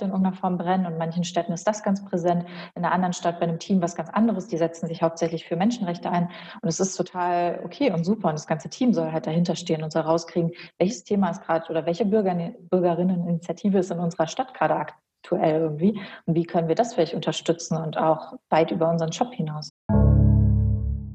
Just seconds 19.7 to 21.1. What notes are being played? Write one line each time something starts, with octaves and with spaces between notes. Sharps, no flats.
C#2 G#2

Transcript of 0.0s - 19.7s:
in irgendeiner Form brennen. Und in manchen Städten ist das ganz präsent. In einer anderen Stadt bei einem Team was ganz anderes. Die setzen sich hauptsächlich für Menschenrechte ein. Und es ist total okay und super. Und das ganze Team soll halt dahinter stehen und soll rauskriegen, welches Thema ist gerade oder welche Bürger, Bürgerinneninitiative ist in unserer Stadt gerade aktiv aktuell irgendwie und wie können wir das vielleicht unterstützen und auch weit über unseren Job hinaus.